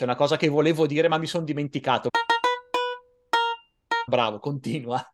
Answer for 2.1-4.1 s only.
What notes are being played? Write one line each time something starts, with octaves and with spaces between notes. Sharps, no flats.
A#4
A#4
B4
B4
A#4
A#4